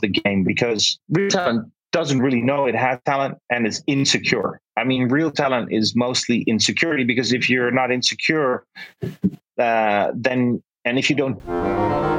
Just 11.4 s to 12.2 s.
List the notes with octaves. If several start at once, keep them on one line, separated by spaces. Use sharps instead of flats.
F2 F4
G2
G#2
D3
D#3 F4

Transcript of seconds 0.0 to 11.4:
the game because real talent doesn't really know it has talent and is insecure. I mean, real talent is mostly insecurity because if you're not insecure, uh, then and if you don't